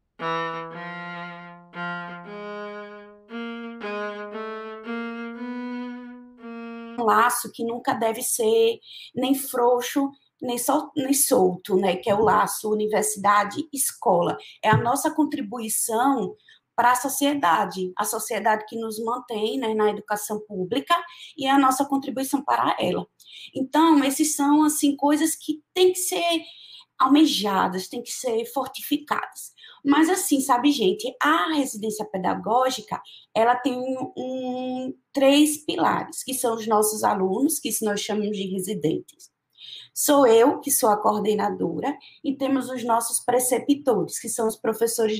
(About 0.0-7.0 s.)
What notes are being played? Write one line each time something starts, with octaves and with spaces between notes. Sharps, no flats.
E3
F3
F3
G#3
A#3
G#3
A3
A#3
B3
A#3